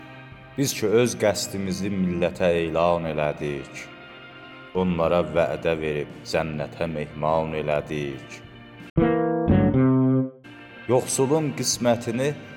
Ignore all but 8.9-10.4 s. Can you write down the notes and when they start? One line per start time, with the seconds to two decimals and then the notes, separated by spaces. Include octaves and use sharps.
8.97 E3 A#3
9.48 A1 G2 D3 F#3
9.74 C3